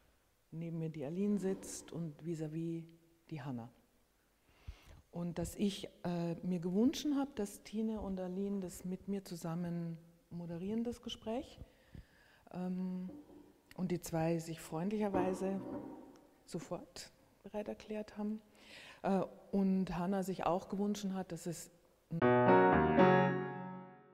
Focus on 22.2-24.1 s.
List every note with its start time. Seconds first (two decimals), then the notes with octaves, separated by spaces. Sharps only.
22.22 B2
22.46 F#3 C#4 F#4 A#4
22.72 D#2
22.97 C#3 F#3 C#4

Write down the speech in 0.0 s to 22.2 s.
neben mir die Aline sitzt und vis-à-vis -vis die Hanna. Und dass ich äh, mir gewünscht habe, dass Tine und Aline das mit mir zusammen moderieren, das Gespräch. Ähm, und die zwei sich freundlicherweise sofort bereit erklärt haben. Äh, und Hanna sich auch gewünscht hat, dass es